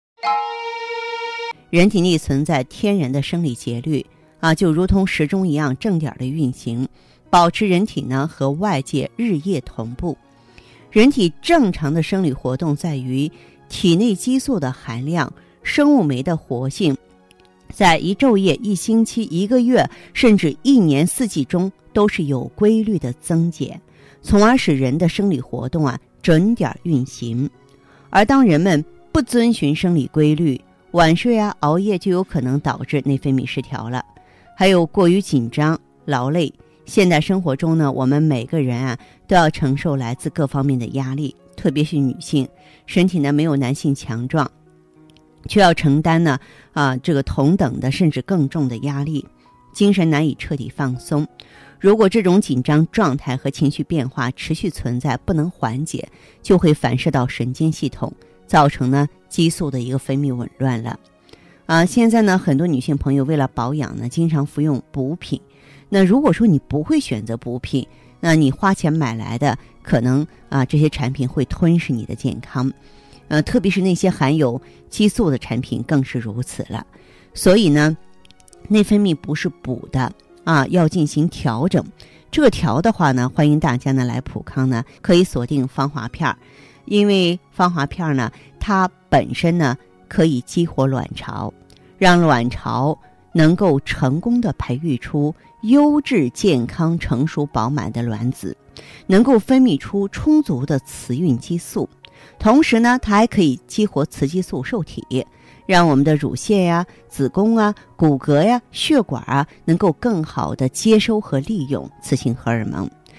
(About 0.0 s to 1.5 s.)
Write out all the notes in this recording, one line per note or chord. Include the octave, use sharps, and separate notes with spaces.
A#4 F5 G#5 C6 E6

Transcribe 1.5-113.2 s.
人体内存在天然的生理节律啊，就如同时钟一样正点的运行，保持人体呢和外界日夜同步。人体正常的生理活动在于体内激素的含量、生物酶的活性，在一昼夜、一星期、一个月，甚至一年四季中都是有规律的增减，从而使人的生理活动啊准点运行。而当人们不遵循生理规律，晚睡啊，熬夜就有可能导致内分泌失调了。还有过于紧张、劳累。现代生活中呢，我们每个人啊都要承受来自各方面的压力，特别是女性，身体呢没有男性强壮，却要承担呢啊这个同等的甚至更重的压力，精神难以彻底放松。如果这种紧张状态和情绪变化持续存在，不能缓解，就会反射到神经系统。造成呢激素的一个分泌紊乱了，啊，现在呢很多女性朋友为了保养呢，经常服用补品。那如果说你不会选择补品，那你花钱买来的可能啊这些产品会吞噬你的健康，呃，特别是那些含有激素的产品更是如此了。所以呢，内分泌不是补的啊，要进行调整。这个调的话呢，欢迎大家呢来普康呢，可以锁定芳华片儿。因为芳华片儿呢，它本身呢可以激活卵巢，让卵巢能够成功的培育出优质、健康、成熟、饱满的卵子，能够分泌出充足的雌孕激素。同时呢，它还可以激活雌激素受体，让我们的乳腺呀、子宫啊、骨骼呀、血管啊，能够更好的接收和利用雌性荷尔蒙。